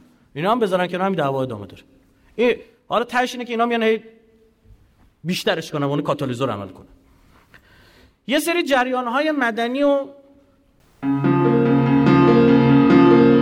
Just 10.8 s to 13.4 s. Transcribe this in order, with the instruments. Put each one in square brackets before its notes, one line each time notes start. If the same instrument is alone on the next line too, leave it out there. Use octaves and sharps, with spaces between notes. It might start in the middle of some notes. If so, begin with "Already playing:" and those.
[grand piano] C#3
F3
A#3
C#3
C#3
F3
A#3
C#3
C#3
F3
A#3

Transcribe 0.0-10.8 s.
اینا هم بذارن که همین دعوا ادامه داره. این حالا تهش اینه که اینا میان بیشترش کنن اون کاتالیزور عمل کنه یه سری جریان های مدنی و